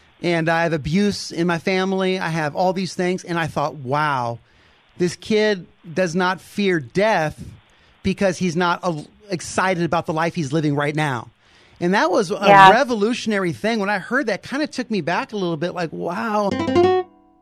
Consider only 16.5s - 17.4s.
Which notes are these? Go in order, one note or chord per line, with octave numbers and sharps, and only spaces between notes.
C4
E4
C4
F4
F#4